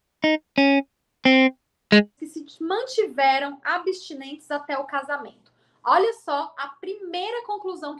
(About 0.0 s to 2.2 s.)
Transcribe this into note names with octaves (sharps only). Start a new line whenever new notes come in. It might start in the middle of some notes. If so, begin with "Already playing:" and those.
D#4
C#4
C4
G#3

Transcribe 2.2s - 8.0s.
que se mantiveram abstinentes até o casamento. Olha só a primeira conclusão